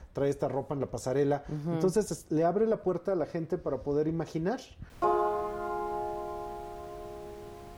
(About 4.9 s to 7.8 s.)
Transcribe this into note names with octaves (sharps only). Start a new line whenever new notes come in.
G#3 F4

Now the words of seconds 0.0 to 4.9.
trae esta ropa en la pasarela. Entonces es- le abre la puerta a la gente para poder imaginar.